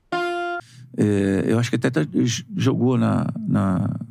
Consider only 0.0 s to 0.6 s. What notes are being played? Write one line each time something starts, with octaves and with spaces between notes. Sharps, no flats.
F4